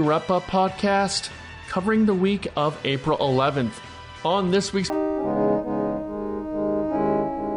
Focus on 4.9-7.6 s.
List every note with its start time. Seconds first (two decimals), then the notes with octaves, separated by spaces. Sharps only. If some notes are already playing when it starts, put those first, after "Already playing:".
Already playing: D#4 G4
5.16 C#4
5.21 E2 C#3 G#3 B3 D#4
5.35 D#4
5.49 D#4
5.63 E2 C#3 G#3 B3 D#4
6.05 D#2 D#3 G#3
6.47 D#2 D#3 G#3
6.89 D#2 D#3 G#3 C#4 E4
7.32 D#2 D#3 G#3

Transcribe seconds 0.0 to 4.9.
Wrap Up Podcast, covering the week of April 11th. On this week's